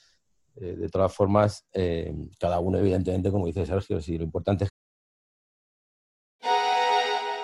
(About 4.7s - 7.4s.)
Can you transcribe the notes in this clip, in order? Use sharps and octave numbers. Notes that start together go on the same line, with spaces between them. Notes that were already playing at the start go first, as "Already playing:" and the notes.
G#4 B4 E5 F#5 G5 A#5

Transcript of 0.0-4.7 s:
Eh, de todas formas, eh, cada uno, evidentemente, como dice Sergio, si lo importante es